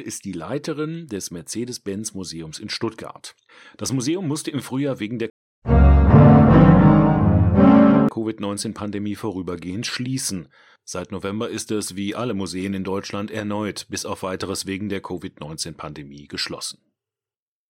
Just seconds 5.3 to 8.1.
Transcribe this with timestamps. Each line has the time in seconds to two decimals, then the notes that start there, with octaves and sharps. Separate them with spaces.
5.66 C#2 F#2 A#3
6.05 F2 G#2 B2 D3 A3 A#3
6.46 F#1 F#2 D#3 E3 C4 C#4
6.76 D3 D#3 G#3
7.16 F2 G#2
7.56 D3 G3 A3 C4 C#4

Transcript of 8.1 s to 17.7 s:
Covid-19-Pandemie vorübergehend schließen. Seit November ist es, wie alle Museen in Deutschland, erneut bis auf weiteres wegen der Covid-19-Pandemie geschlossen.